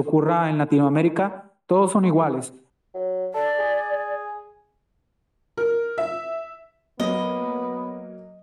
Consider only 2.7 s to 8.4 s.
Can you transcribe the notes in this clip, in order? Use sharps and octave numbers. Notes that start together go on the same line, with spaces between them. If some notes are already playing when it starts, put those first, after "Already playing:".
F#3
A4 D5
G#4
A#4
E5
F#3 A#3 B3 D#5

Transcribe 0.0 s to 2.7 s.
ocurra en Latinoamérica, todos son iguales.